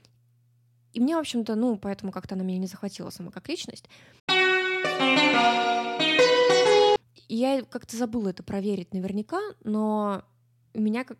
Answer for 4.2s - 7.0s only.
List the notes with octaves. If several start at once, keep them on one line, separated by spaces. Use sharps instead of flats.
F#4
D5
C4
D4
A#3
D#4
B4
F#4
G#4